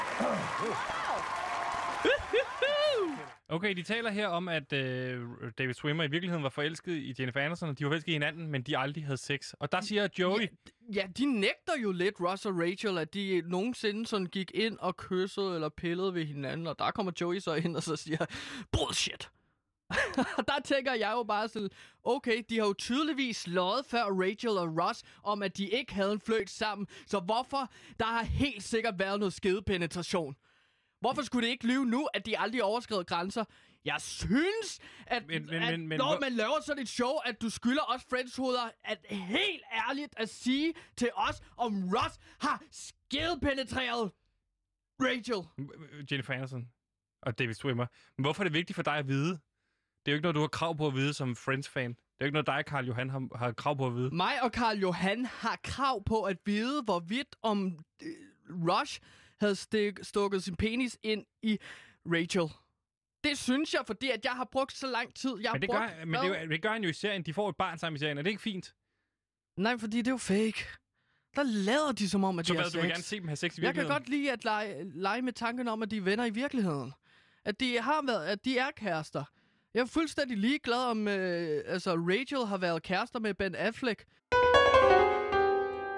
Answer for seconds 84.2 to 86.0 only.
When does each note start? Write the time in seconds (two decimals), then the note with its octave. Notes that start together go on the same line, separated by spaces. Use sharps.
84.32 B4
84.43 B4
84.54 C#5
84.66 C#5
84.74 C5
84.82 G4
84.90 F#4
84.99 G#4
85.32 G4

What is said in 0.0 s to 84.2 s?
Okay, de taler her om, at øh, David Swimmer i virkeligheden var forelsket i Jennifer Aniston, og de var forelsket i hinanden, men de aldrig havde sex. Og der siger Joey... Ja, de nægter jo lidt, Ross og Rachel, at de nogensinde sådan gik ind og kyssede eller pillede ved hinanden, og der kommer Joey så ind og så siger, bullshit. Og der tænker jeg jo bare sådan, okay, de har jo tydeligvis løjet før Rachel og Ross om, at de ikke havde en fløjt sammen, så hvorfor? Der har helt sikkert været noget skedepenetration. Hvorfor skulle det ikke lyve nu, at de aldrig overskred grænser? Jeg synes, at, Men- men- at men- men når man laver sådan et show, at du skylder os friendshoveder, at helt ærligt at sige til os, om Ross har skedepenetreret Rachel. Jennifer Aniston og David Swimmer. Men hvorfor er det vigtigt for dig at vide? Det er jo ikke noget, du har krav på at vide som Friends-fan. Det er jo ikke noget, dig, Carl Johan, har, har krav på at vide. Mig og Karl Johan har krav på at vide, hvorvidt om øh, Rush havde stik, stukket sin penis ind i Rachel. Det synes jeg, fordi at jeg har brugt så lang tid. Jeg Men det brugt, gør, men det, er jo- det gør han jo i serien. De får et barn sammen i serien. Er det ikke fint? Nej, fordi det er jo fake. Der lader de som om, at Så de har hvad, du vil sex. gerne se dem have sex i Jeg kan virkeligheden? godt lide at lege, lege med tanken om, at de er venner i virkeligheden. At de har været, at de er kærester. Jeg er fuldstændig ligeglad om, øh, altså Rachel har været kærester med Ben Affleck,